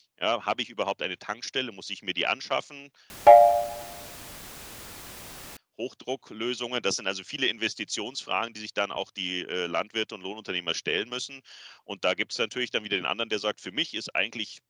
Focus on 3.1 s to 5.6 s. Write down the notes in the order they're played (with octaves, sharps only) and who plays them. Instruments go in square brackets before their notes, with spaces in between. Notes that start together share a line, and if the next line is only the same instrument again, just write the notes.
[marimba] D5 F5 G#5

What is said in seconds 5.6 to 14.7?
Hochdrucklösungen. Das sind also viele Investitionsfragen, die sich dann auch die äh, Landwirte und Lohnunternehmer stellen müssen. Und da gibt es natürlich dann wieder den anderen, der sagt, für mich ist eigentlich